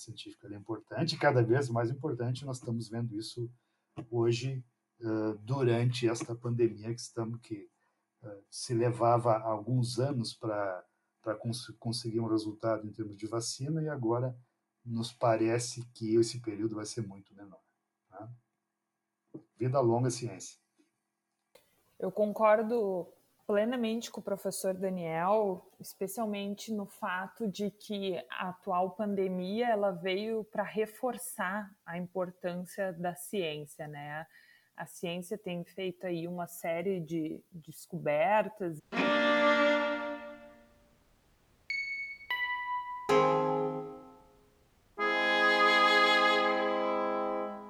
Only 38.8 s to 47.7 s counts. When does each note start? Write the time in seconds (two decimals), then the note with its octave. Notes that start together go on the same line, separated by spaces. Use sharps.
38.92 A#3 D4
41.70 C#7
42.30 B5
43.09 D#3 F3 C4 G#4
44.99 G#3 C4 E4 G#4